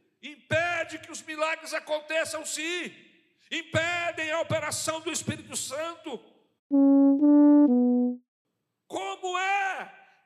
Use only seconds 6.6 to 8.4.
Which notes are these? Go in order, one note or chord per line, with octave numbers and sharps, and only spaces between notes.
C#4
D4
B3